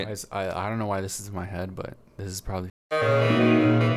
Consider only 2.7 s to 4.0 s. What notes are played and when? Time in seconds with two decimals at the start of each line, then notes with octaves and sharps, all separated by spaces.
2.91 D#3
3.01 A#2 C#3
3.20 E3
3.30 A#3 D#4 F#4
3.40 D#3
3.59 A#2 C#3
3.80 E3